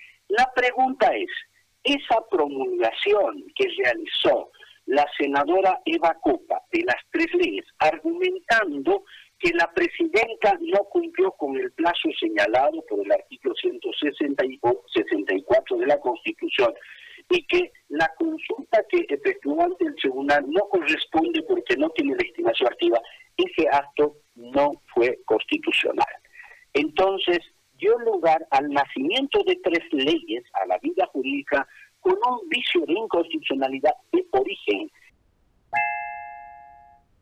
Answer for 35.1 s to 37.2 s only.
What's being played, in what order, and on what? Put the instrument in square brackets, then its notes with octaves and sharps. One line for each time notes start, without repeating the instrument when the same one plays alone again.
[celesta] F5 G#5 G#6 A6 C7 E7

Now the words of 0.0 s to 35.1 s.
La pregunta es, esa promulgación que realizó la senadora Eva Copa de las tres leyes, argumentando que la presidenta no cumplió con el plazo señalado por el artículo 164 de la Constitución y que la consulta que efectuó ante el tribunal no corresponde porque no tiene legitimación activa, ese acto no fue constitucional. Entonces, dio lugar al nacimiento de tres leyes a la vida jurídica con un vicio de inconstitucionalidad de origen,